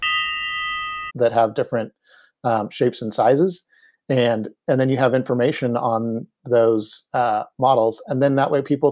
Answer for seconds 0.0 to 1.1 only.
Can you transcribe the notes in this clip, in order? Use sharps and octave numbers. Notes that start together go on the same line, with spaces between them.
D#6 A#6 B6 E7 F7 G7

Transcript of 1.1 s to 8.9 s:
that have different um, shapes and sizes and and then you have information on those uh, models and then that way people